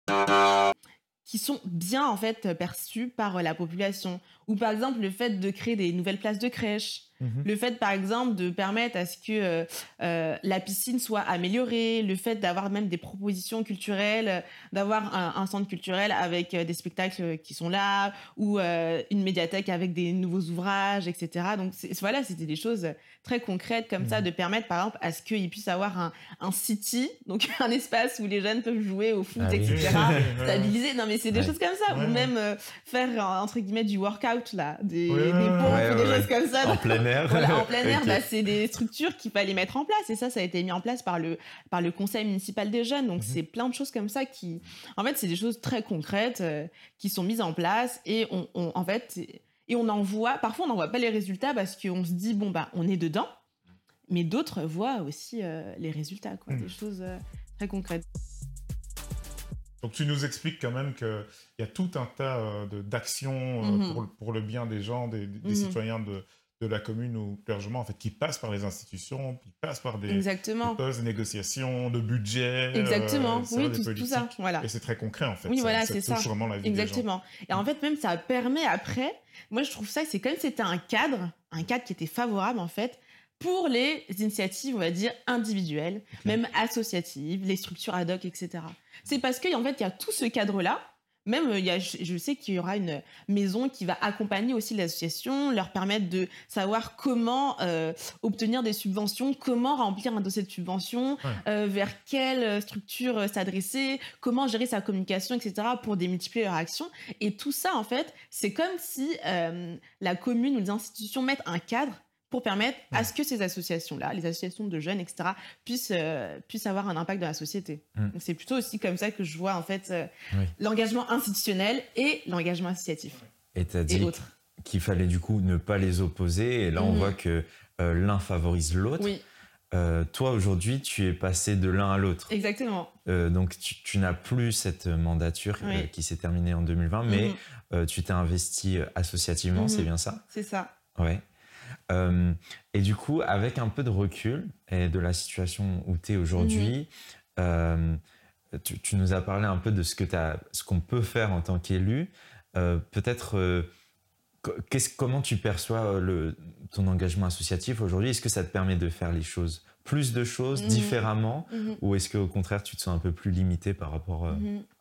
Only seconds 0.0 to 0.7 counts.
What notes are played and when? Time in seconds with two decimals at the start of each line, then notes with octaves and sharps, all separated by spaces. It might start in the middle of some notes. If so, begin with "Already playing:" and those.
0.08 G2
0.27 G2